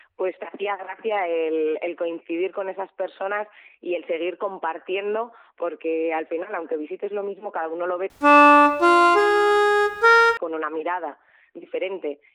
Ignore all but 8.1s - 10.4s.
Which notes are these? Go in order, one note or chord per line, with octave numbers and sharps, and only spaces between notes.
D4
F4
G#4
A#4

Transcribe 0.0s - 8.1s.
pues te hacía gracia el, el coincidir con esas personas y el seguir compartiendo, porque al final, aunque visites lo mismo, cada uno lo ve